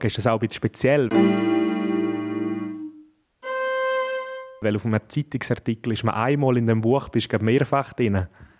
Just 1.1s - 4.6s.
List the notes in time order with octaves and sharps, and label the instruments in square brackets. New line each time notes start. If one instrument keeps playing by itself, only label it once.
[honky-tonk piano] A2 G3 [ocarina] D#4
[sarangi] C5